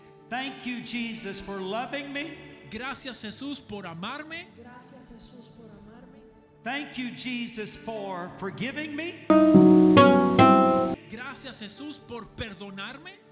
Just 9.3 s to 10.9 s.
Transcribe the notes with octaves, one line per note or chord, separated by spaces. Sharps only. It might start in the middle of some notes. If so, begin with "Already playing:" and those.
Already playing: D#4 E4
F#3
B3 C#4
C4 E4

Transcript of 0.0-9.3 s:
Thank you, Jesus, for loving me. Gracias, Jesús, por amarme. Gracias, Jesús, por amarme. Thank you, Jesus, for forgiving me.